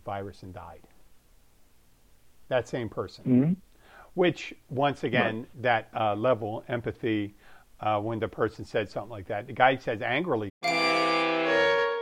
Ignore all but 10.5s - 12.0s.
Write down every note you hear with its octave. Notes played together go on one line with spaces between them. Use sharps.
C3 E3 F5 D6 D7
A#4 C#5